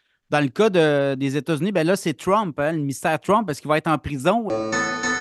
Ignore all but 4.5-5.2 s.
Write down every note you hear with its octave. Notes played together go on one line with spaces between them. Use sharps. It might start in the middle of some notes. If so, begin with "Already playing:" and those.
Already playing: A2
B3 A4
B3 A4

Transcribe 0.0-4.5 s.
Dans le cas des États-Unis, ben là, c'est Trump, hein, le mystère Trump. Est-ce qu'il va être en prison?